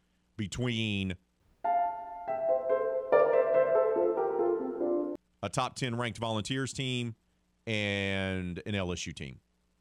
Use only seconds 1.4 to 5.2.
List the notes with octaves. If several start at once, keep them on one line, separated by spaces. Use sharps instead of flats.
F5 A5
E5 G5
C5 E5
A4 C5
A#4 D5
C5 E5
C5 E5
A4 C5
F4 A4
G4 A#4
F4 A4
C4
D4 F4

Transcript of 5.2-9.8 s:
a top 10 ranked Volunteers team and an LSU team.